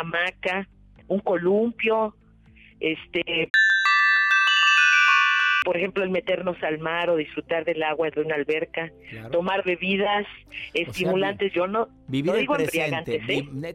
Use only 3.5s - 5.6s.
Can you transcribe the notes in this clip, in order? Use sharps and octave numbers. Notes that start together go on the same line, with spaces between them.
G6 A6
G6
D6 B6
D6
G6
G6 E7
D6 F#7
F7
D6 E7
F#6 D#7
F#6 D7
C#6 D#7
C#6
F#6